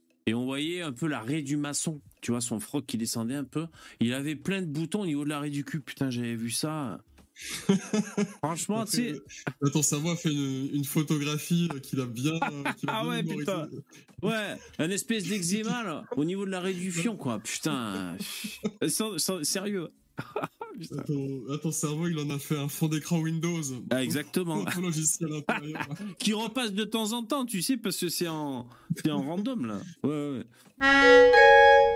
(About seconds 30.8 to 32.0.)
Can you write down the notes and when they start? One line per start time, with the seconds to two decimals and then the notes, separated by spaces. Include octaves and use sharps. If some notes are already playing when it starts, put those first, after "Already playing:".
30.82 C#4
31.02 B4
31.33 A#4 C#5 G#5